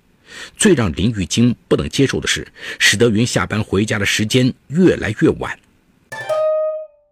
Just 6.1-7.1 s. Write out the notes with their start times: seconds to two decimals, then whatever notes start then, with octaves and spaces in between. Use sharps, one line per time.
6.12 A5
6.21 G5
6.29 D#5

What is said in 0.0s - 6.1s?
最让林玉京不能接受的是，史德云下班回家的时间越来越晚。